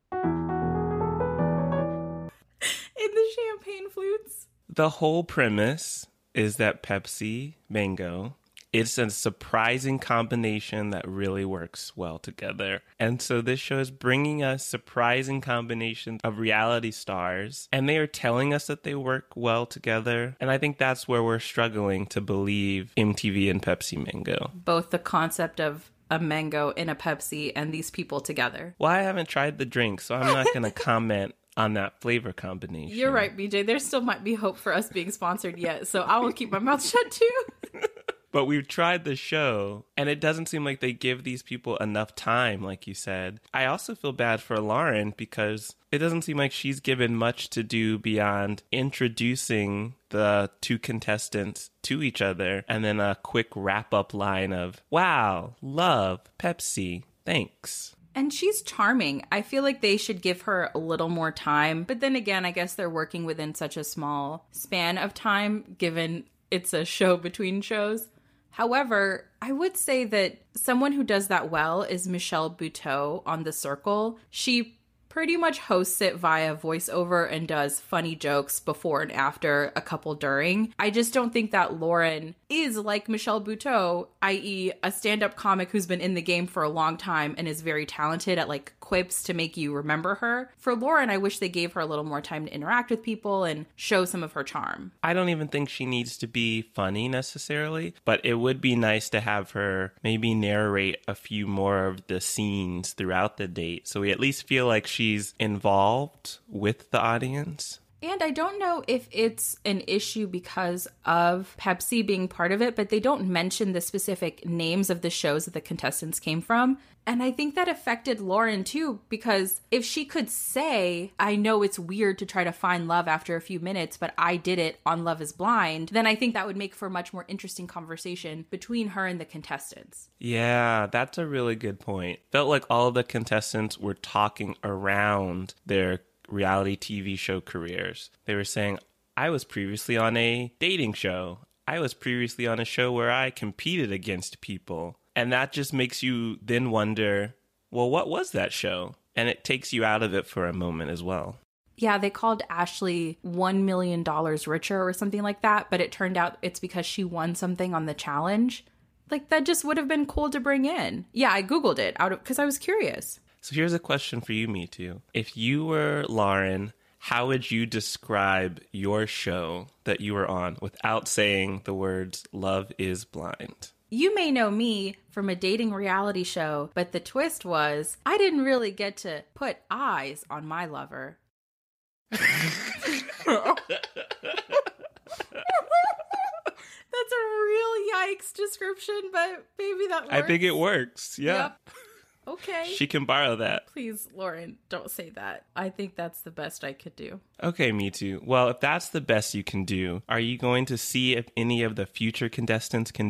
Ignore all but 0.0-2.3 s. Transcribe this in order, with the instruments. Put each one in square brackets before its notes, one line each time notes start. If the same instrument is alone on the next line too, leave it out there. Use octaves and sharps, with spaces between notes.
[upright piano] F#4
E2 E4
F#4
E1
G#4
G#4
E1 A4
B4
E2 D5
C#5
C#5
E3 D5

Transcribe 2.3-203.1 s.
in the champagne flutes. The whole premise is that Pepsi Mango it's a surprising combination that really works well together. And so this show is bringing us surprising combinations of reality stars and they are telling us that they work well together. And I think that's where we're struggling to believe MTV and Pepsi Mango. Both the concept of a mango in a Pepsi and these people together. Well, I haven't tried the drink, so I'm not going to comment on that flavor combination. You're right, BJ. There still might be hope for us being sponsored yet, so I will keep my mouth shut too. But we've tried the show, and it doesn't seem like they give these people enough time, like you said. I also feel bad for Lauren because it doesn't seem like she's given much to do beyond introducing the two contestants to each other and then a quick wrap up line of, wow, love, Pepsi, thanks. And she's charming. I feel like they should give her a little more time. But then again, I guess they're working within such a small span of time, given it's a show between shows. However, I would say that someone who does that well is Michelle Buteau on The Circle. She pretty much hosts it via voiceover and does funny jokes before and after, a couple during. I just don't think that Lauren is like Michelle Buteau, i.e., a stand up comic who's been in the game for a long time and is very talented at like quips to make you remember her. For Lauren, I wish they gave her a little more time to interact with people and show some of her charm. I don't even think she needs to be funny necessarily, but it would be nice to have her maybe narrate a few more of the scenes throughout the date so we at least feel like she's involved with the audience. And I don't know if it's an issue because of Pepsi being part of it, but they don't mention the specific names of the shows that the contestants came from. And I think that affected Lauren too, because if she could say, I know it's weird to try to find love after a few minutes, but I did it on Love is Blind, then I think that would make for a much more interesting conversation between her and the contestants. Yeah, that's a really good point. Felt like all of the contestants were talking around their reality TV show careers. They were saying, I was previously on a dating show. I was previously on a show where I competed against people. And that just makes you then wonder, well, what was that show? And it takes you out of it for a moment as well. Yeah, they called Ashley $1 million richer or something like that, but it turned out it's because she won something on the challenge. Like, that just would have been cool to bring in. Yeah, I Googled it out of because I was curious. So here's a question for you, Me Too. If you were Lauren, how would you describe your show that you were on without saying the words love is blind? You may know me from a dating reality show, but the twist was I didn't really get to put eyes on my lover. That's a real yikes description, but maybe that works. I think it works. Yeah. Yep. Okay. She can borrow that. Please, Lauren, don't say that. I think that's the best I could do. Okay, me too. Well, if that's the best you can do, are you going to see if any of the future contestants can